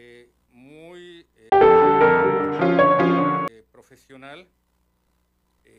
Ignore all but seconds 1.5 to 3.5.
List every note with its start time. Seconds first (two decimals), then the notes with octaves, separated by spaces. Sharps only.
1.52 G4
1.61 F2 A4
1.81 D3 G3
2.01 F2 A#4
2.20 D3 G3
2.40 D3
2.59 F3 C#4 F4
2.79 D3 C#5
2.99 F3 C#4 F4
3.18 D3